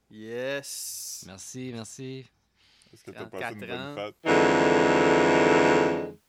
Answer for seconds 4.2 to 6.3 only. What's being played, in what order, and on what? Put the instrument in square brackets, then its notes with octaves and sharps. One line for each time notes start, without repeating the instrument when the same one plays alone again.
[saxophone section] F2 D3 E3 G#3 D#4